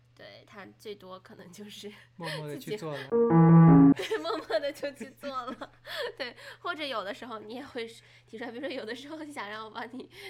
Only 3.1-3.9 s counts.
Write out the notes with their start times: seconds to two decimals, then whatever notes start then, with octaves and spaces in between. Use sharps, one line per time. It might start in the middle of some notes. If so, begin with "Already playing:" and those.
3.12 A#3
3.30 E3
3.49 E3
3.67 C#3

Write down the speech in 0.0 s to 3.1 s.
对他最多可能就是 默默的去做了。